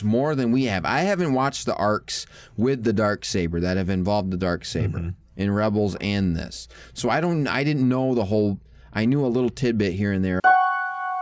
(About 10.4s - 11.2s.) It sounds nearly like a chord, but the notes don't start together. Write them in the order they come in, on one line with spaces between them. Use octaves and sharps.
F#5 C#6 G5